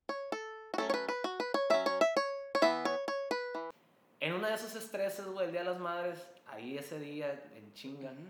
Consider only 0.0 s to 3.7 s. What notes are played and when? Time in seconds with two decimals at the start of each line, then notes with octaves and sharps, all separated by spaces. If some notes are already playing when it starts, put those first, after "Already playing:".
0.09 C#5
0.32 A4
0.74 F#4
0.78 F#3 A3 C#4 A4
0.90 C#5
0.94 B4
1.09 B4
1.24 F#4
1.40 B4
1.54 C#5
1.70 F#3 C#4 E5
1.86 C#5
2.01 E5
2.17 C#5
2.55 C#5
2.62 E3 B3 E5
2.85 C#5
3.08 C#5
3.31 B4
3.55 E3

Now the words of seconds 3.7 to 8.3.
En uno de esos estreses, güey, el Día de las Madres, ahí ese día, en chinga,